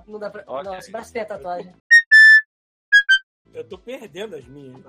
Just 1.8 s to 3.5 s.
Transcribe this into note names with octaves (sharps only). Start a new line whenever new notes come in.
A#6
A6
G#6
G6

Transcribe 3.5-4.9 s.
Eu tô perdendo as minhas.